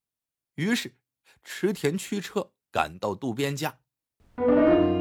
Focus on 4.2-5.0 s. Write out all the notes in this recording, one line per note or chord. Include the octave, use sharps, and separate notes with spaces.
B3
D4
D#4
F#2 F4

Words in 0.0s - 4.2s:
于是，池田驱车赶到渡边家。